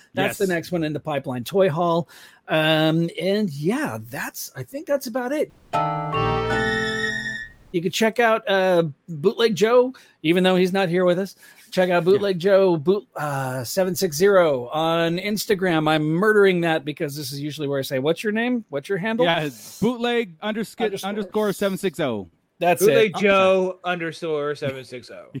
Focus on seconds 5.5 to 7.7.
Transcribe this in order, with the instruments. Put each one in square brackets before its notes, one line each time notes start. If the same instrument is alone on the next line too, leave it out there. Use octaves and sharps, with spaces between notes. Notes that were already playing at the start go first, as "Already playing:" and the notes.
[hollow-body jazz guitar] D3 D#3 D#5 [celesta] F5 A5 E6
[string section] A#1 D#4 G4 [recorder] A4 [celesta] C#6 F7
[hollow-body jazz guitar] C3 A3 E5 [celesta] F#6 [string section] A6 A#6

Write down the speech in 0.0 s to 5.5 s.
That's Yes. the next one in the pipeline. Toy haul. Um, and yeah, that's I think that's about it.